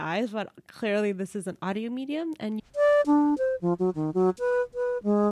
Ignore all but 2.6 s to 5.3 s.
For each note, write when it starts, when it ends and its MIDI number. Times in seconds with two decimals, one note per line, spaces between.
2.76 3.01 74
3.06 3.34 62
3.38 3.55 72
3.61 3.73 53
3.79 3.90 54
3.95 4.10 51
4.14 4.30 54
4.39 4.61 71
4.74 4.98 71
5.04 5.28 56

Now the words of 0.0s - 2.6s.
eyes, but clearly this is an audio medium and